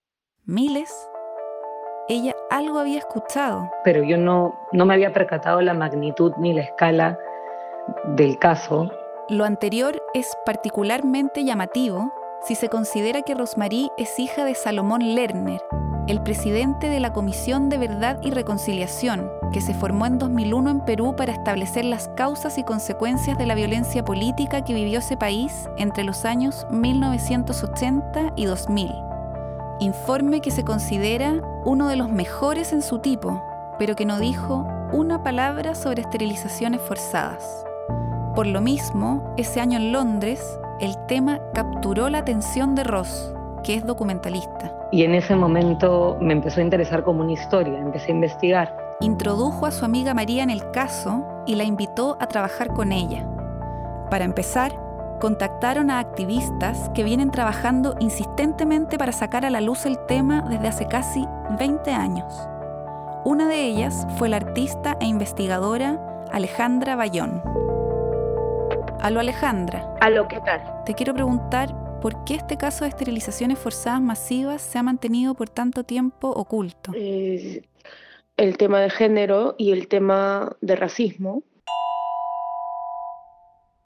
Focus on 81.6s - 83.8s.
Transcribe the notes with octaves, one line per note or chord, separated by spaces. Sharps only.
F5 F#5 A5 B5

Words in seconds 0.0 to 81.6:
¿Miles? Ella algo había escuchado. Pero yo no, no me había percatado la magnitud ni la escala del caso. Lo anterior es particularmente llamativo si se considera que Rosmarie es hija de Salomón Lerner, el presidente de la Comisión de Verdad y Reconciliación, que se formó en 2001 en Perú para establecer las causas y consecuencias de la violencia política que vivió ese país entre los años 1980 y 2000. Informe que se considera uno de los mejores en su tipo, pero que no dijo una palabra sobre esterilizaciones forzadas. Por lo mismo, ese año en Londres, el tema capturó la atención de Ross, que es documentalista. Y en ese momento me empezó a interesar como una historia, empecé a investigar. Introdujo a su amiga María en el caso y la invitó a trabajar con ella. Para empezar, contactaron a activistas que vienen trabajando insistentemente para sacar a la luz el tema desde hace casi 20 años. Una de ellas fue la artista e investigadora Alejandra Bayón. Aló Alejandra. Aló, ¿qué tal? Te quiero preguntar ¿Por qué este caso de esterilizaciones forzadas masivas se ha mantenido por tanto tiempo oculto? Eh, el tema de género y el tema de racismo